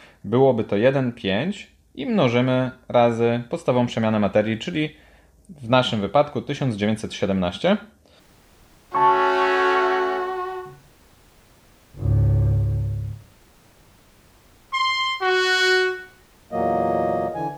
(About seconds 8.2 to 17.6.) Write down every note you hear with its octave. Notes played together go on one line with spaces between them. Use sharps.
A3 C#4 F#4 A5 C#6
G#1 C#2
C6
F#4
E2 A#2 F#3 A#3 D#5
D3 E3 G#5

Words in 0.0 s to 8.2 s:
byłoby to 1,5 i mnożymy razy podstawową przemianę materii, czyli w naszym wypadku 1917,